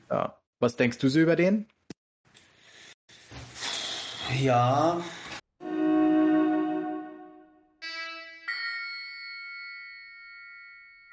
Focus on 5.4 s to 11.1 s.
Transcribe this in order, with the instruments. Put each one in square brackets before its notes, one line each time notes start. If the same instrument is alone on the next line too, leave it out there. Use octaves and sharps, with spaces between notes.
[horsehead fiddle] D#4 F#4
[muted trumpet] E4
[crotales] F6 A#6 B6 C#7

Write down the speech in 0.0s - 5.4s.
Ja. Was denkst du so über den? Ja,